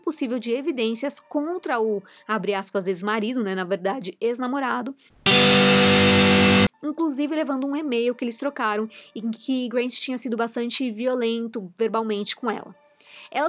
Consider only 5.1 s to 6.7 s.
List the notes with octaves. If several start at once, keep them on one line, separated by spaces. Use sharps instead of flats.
G3 B3